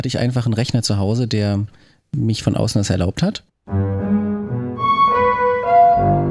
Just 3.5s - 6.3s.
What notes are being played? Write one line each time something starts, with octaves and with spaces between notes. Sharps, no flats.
G2
G#3
B2
C#6
B4
F5
G1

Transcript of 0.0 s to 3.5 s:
hatte ich einfach einen Rechner zu Hause, der mich von außen das erlaubt hat.